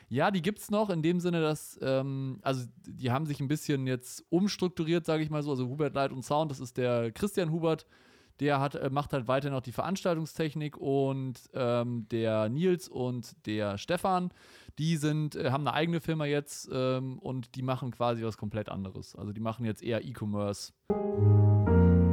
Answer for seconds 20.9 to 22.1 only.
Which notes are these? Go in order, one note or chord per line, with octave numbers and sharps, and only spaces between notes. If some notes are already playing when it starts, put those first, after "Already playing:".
Already playing: G#3 G4 G#4
G#2
F2 A#3 A#4